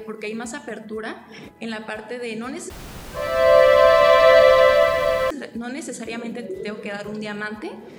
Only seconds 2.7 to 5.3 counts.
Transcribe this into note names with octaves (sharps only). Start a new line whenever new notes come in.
C5 D5 E5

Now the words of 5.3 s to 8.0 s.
no necesariamente te tengo que dar un diamante